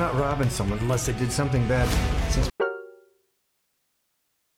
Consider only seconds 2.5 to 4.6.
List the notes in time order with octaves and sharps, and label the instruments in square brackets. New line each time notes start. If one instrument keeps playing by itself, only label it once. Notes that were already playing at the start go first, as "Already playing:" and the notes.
[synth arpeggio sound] F#4 G4 A#4 C#5 F6